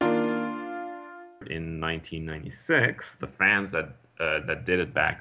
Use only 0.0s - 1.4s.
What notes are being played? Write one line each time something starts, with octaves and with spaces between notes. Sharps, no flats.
D#3 A#3 D4 F4